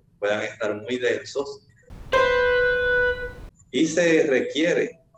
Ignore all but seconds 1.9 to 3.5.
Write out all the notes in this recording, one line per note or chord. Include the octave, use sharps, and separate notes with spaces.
B4 C5